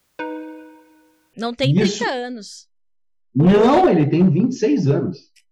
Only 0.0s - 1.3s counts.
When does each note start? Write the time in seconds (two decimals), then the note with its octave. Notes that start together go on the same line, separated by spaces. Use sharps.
0.19 D#4 B4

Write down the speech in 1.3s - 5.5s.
Não tem Isso... 30 anos. Não, ele tem 26 anos.